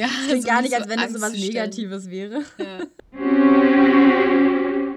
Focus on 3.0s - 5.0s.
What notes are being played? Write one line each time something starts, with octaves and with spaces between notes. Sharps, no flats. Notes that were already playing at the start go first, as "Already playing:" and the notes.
C4 C#4 F#4 G4